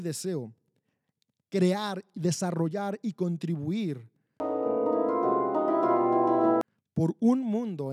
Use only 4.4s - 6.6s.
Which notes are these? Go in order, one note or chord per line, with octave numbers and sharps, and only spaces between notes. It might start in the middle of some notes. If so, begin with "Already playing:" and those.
Already playing: A2 A3 B3 C#4 D#4
A#2 F3 A3
D#4
E4
F4
C3 F3 G#3 F#4
D#4
E4
B2 G3 F4
E4
E4
A2 E3 G3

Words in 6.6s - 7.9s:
por un mundo